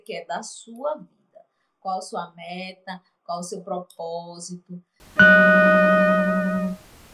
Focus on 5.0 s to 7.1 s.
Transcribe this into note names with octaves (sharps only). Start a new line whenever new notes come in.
F#3 G3 D#5 F#6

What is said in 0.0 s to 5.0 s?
quer da sua vida. Qual a sua meta, qual o seu propósito.